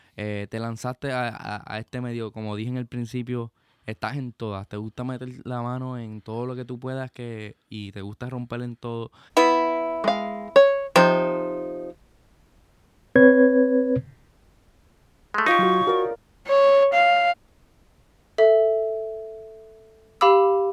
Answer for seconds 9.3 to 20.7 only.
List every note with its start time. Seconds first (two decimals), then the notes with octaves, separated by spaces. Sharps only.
9.37 B3 E4
10.04 G#3 F5
10.56 C#5
10.96 C3 F3 D#4 C5
13.16 C4 B4 C#5 G#6
15.34 G#3 A3
15.46 D#4 F4 G4 C#5 C#6
15.59 F#3 F#4
15.87 F#4 A#4 D5
16.48 C#5
16.93 F5
18.38 A4 E5
20.21 G4 F5 B5 D6 E6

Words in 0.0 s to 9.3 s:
eh, te lanzaste a, a- a este medio, como dije en el principio, estás en todas, te gusta meter la mano en todo lo que tú puedas que, y te gusta romper en todo.